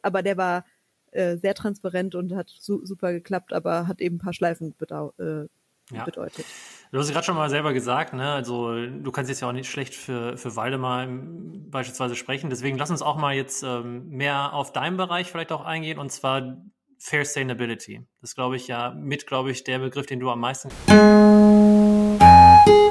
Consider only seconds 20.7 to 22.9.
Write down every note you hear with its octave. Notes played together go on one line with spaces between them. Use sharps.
G#3 G#5
F2 G#5
G#4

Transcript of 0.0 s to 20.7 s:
Aber der war äh, sehr transparent und hat su super geklappt, aber hat eben ein paar Schleifen äh, ja. bedeutet. Du hast gerade schon mal selber gesagt, ne? Also du kannst jetzt ja auch nicht schlecht für, für Waldemar beispielsweise sprechen. Deswegen lass uns auch mal jetzt ähm, mehr auf deinen Bereich vielleicht auch eingehen und zwar Fair Sustainability. Das glaube ich ja mit, glaube ich, der Begriff, den du am meisten